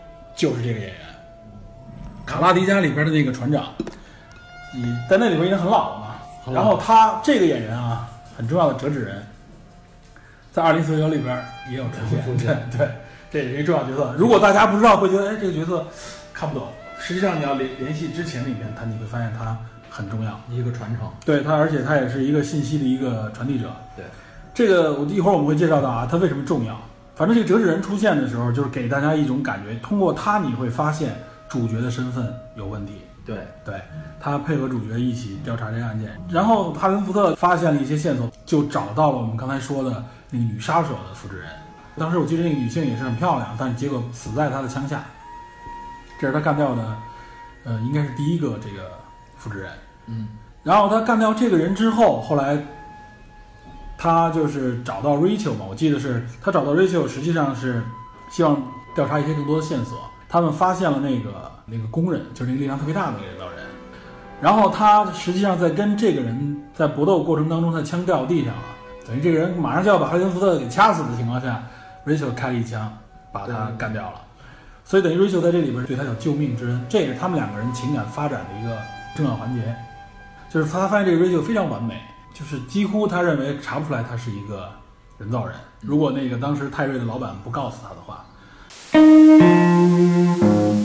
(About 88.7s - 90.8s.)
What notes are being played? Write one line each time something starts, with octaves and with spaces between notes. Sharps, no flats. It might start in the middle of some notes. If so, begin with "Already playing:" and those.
D#4
F3
G#2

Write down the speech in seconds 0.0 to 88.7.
就是这个演员。卡拉迪加里边的那个船长，你在那里边已经很老了嘛。然后他这个演员啊，很重要的折纸人，在《二零四九》里边也有出现。对 对，这也是一个重要角色。如果大家不知道，会觉得哎这个角色看不懂。实际上你要联联系之前里面，他你会发现他很重要。一个传承，对他，而且他也是一个信息的一个传递者。对，这个我一会儿我们会介绍到啊，他为什么重要。反正这个折纸人出现的时候，就是给大家一种感觉，通过他你会发现主角的身份有问题。对，对他配合主角一起调查这个案件，然后哈伦福特发现了一些线索，就找到了我们刚才说的那个女杀手的复制人。当时我记得那个女性也是很漂亮，但结果死在他的枪下。这是他干掉的，呃，应该是第一个这个复制人。嗯，然后他干掉这个人之后，后来 他就是找到 Rachel 嘛，我记得是他找到 Rachel，实际上是 希望调查一些更多的线索。他们发现了那个那个工人，就是那个力量特别大的那个领导人。然后他实际上在跟这个人在搏斗过程当中，他枪掉地上了，等于这个人马上就要把哈里森福特给掐死的情况下，Rachel 开了一枪 把他干掉了。所以等于 Rachel 在这里边对他有救命之恩，这也是他们两个人情感发展的一个 重要环节。就是他发现这个 Rachel 非常完美，就是几乎他认为查不出来他是一个人造人。如果那个当时泰瑞的老板不告诉他的话，